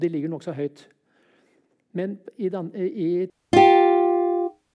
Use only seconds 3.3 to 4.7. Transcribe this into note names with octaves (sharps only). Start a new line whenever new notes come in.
F4 G4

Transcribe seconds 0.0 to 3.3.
de ligger nokså høyt. Men i, i,